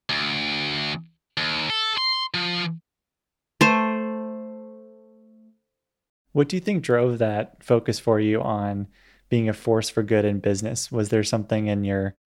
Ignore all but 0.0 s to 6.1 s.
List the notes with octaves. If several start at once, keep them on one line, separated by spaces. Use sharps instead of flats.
D2
D#2
A4
C6
F3
A3 C5